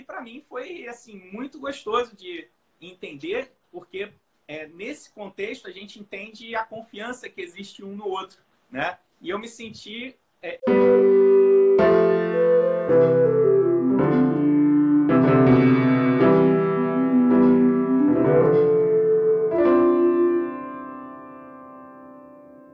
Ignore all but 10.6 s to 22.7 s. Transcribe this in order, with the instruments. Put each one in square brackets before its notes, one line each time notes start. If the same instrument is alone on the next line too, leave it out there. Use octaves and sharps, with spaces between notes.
[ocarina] C5
[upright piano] G3 B3 [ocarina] B4
[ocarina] G4
[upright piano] F3 A3
[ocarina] B4
C5
[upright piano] C3 E3 [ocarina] B4
[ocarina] B4
A4
G4
F4
C4
[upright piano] G3
[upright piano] D3 F3 [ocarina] E4
[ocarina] B3
C4
E4
D4
[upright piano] C3 E3 [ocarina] C4
[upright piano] D3
C3
B2
E3 G3
[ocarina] B3
C4
B3
[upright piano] E3 G3
[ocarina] C4
D4
[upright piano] B2
[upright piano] C3 [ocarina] E4
[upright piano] D3
[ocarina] B4
[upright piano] E3
[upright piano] D3 F3 [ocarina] A4
[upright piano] E4 [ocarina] F4
[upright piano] D4
C4